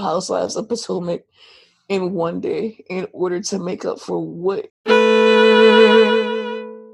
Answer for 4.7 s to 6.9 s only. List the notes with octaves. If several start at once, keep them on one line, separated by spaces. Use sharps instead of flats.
A3 B4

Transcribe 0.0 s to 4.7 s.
Housewives of Potomac in one day in order to make up for what